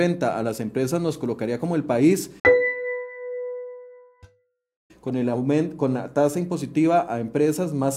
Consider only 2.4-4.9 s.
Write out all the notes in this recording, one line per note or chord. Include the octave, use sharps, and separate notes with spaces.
B4 B6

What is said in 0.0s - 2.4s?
renta a las empresas nos colocaría como el país